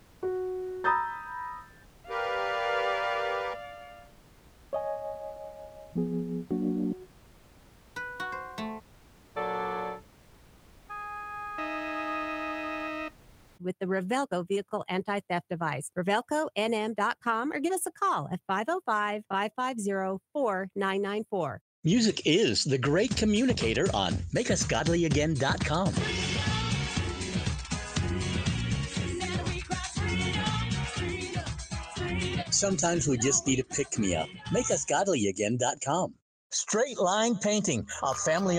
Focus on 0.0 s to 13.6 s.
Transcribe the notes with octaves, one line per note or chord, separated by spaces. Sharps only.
F#4
A#5 B5 D#6 E6 G6 A6
G4 A#4 B4 D5 F5
C#5 D#5 G#5
F3 B3 G#4
F#3 A#3 D4 F#4
B4
F#4
C5
A3
A#2 F#3 D4 A4 D5
G#4 G#5
D#4 D#5 E5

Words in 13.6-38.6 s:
with the Revelco Vehicle Anti Theft Device. RevelcoNM.com or give us a call at 505 550 4994. Music is the great communicator on makeusgodlyagain.com. Sometimes we just need a pick me up. MakeUsGodlyAgain.com. Straight Line Painting, a family